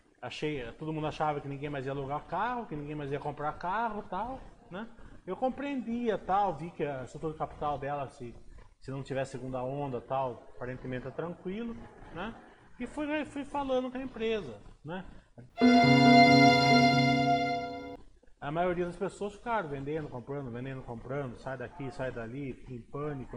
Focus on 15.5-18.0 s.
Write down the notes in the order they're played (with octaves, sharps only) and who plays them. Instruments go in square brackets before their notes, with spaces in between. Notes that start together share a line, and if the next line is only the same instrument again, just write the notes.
[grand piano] B3 [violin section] F5
[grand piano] C#3
B3
C#3
C#3
B3
C#3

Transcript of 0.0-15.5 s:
achei, todo mundo achava que ninguém mais ia alugar carro, que ninguém mais ia comprar carro tal. Né? Eu compreendia tal, vi que a estrutura capital dela, se, se não tiver segunda onda tal, aparentemente é tranquilo. Né? E fui, fui falando com a empresa. Né?